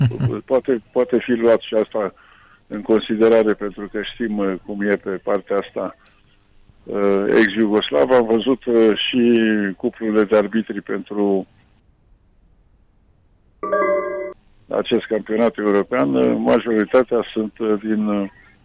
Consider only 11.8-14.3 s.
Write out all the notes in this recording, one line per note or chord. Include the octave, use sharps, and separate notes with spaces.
G#4
D5
F#4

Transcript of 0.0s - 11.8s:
poate, poate fi luat și asta în considerare pentru că știm uh, cum e pe partea asta uh, ex-Iugoslav. Am văzut și cuplurile de arbitri pentru